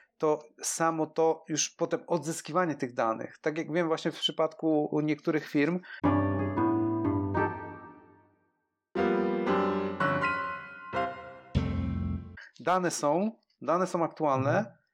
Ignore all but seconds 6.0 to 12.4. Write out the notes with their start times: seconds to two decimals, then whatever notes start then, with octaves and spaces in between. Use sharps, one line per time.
6.04 G2 C3 C#4 D5
6.39 G#4
6.57 A2 B3
7.04 G2
7.34 D#4 F#4 G4 A4
8.95 F3 G3 A#3 B3
9.46 F#2 G3 D4 G4 C5
10.00 G1 F2 C#4 C#6 E6 F#6
10.21 C6 F6 B6 D#7
10.93 C2 C5 F5
11.55 C2 F2 A3 C4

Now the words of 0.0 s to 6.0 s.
to samo to już potem odzyskiwanie tych danych. Tak jak wiem właśnie w przypadku niektórych firm,